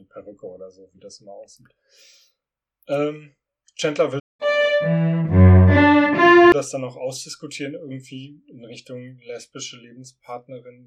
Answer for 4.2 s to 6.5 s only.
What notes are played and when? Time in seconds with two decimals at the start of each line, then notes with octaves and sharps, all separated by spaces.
4.43 D5
4.81 E3
5.30 F#2
5.73 D4
6.18 F4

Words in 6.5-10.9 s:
das dann noch ausdiskutieren, irgendwie in Richtung lesbische Lebenspartnerin.